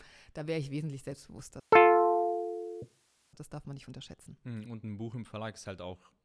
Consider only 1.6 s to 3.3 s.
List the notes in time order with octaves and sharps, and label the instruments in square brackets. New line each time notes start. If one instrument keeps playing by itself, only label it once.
[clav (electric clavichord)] F4 A4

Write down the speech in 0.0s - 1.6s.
da wäre ich wesentlich selbstbewusster.